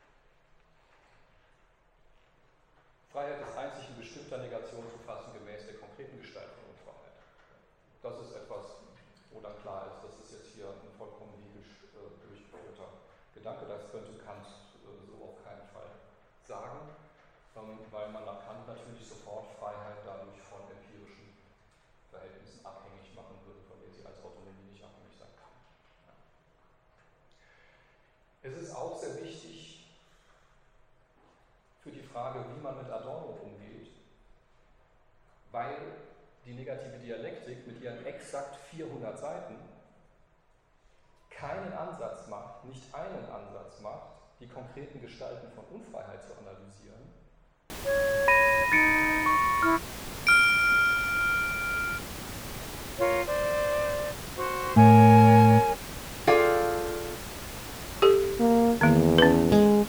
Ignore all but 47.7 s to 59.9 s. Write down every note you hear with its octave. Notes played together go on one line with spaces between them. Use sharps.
C#5
B5 A#6 D#7
D#4 A6 C#7 D7
C#6
E4 F6
F6 D7
F4 A#4 C#5
C5 D5
F#4 C5
A2 A#4 C#5 G#5
F4 G#4 A4 D5 F5 G5
G4 A4
A#3
E2 D#3 A#3
C#4 B4
G#3